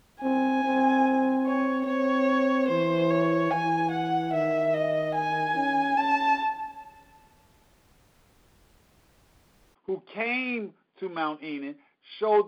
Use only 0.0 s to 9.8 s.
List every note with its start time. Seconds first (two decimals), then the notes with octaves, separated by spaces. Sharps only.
0.22 C4 G#5
0.64 C4
1.46 C#5
1.86 C4 C#5
2.68 E3 C5
3.10 C#5
3.51 E3 G#5
3.91 F#5
4.32 D#3 E5
4.74 D#5
5.15 G#5
5.55 C#4
5.97 C#4 A5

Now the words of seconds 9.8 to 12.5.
who came to Mount Enon showed